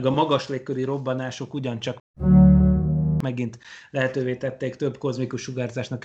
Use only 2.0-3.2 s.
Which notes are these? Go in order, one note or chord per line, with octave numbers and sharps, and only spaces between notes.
D2 F#3
D#2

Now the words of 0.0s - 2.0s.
a magas légköri robbanások ugyancsak